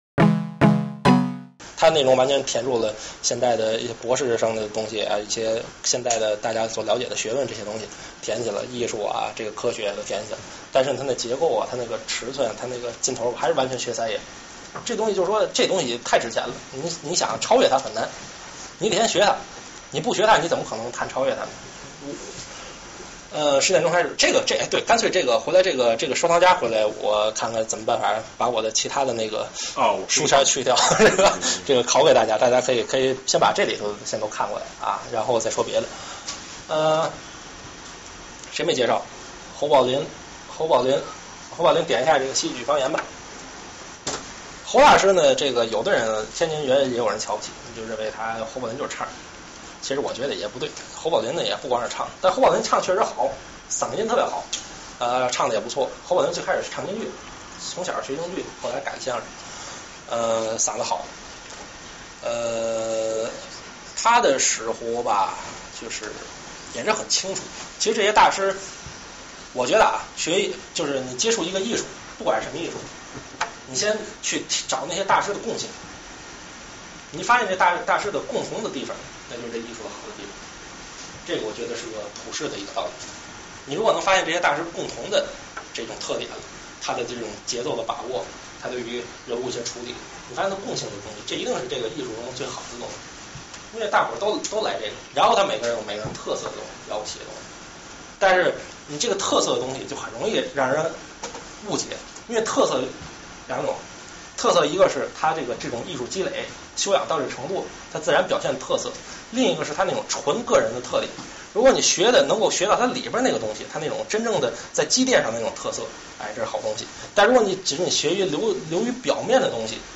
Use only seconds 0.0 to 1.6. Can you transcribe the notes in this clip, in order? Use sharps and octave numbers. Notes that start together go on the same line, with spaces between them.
C#3 E3 G#3
C#3 E3 G#3
C#3 F#3 B3 G#5 B5